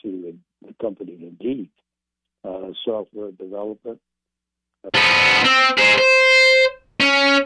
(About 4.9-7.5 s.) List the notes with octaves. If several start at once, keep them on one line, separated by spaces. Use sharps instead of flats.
F3 B3
C4
G#4 C5
C5
C#4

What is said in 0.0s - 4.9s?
to the, company Indeed uh, software development. Uh,